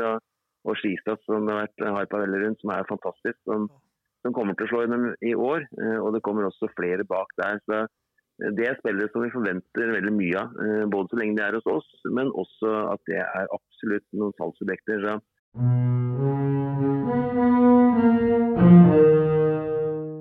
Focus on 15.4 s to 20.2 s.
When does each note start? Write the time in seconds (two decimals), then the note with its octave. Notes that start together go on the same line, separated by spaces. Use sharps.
15.57 B2
16.17 C#3
16.77 C#3
17.06 B3
17.36 B3
17.96 A#3
18.55 F3
18.84 D#3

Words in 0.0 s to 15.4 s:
og, og Skistad som har vært hypa veldig rundt, som er fantastisk, som, som, kommer til å slå gjennom i år. Eh, og det kommer også flere bak der. så eh, det er spillere som vi forventer veldig mye av, både så lenge de er hos oss, men også at det er absolutt noen salgsobjekter.